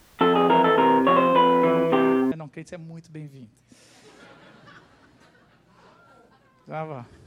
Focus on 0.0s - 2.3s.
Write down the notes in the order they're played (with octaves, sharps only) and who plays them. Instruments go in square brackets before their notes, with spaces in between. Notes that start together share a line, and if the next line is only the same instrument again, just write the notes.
[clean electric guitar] F2 A4
G#4
E3 A#4
A4
C3 A#4
F2 C#5
C5
F2 B4
E3
C3 G4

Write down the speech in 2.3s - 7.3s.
é não crente, você é muito bem-vindo. Tá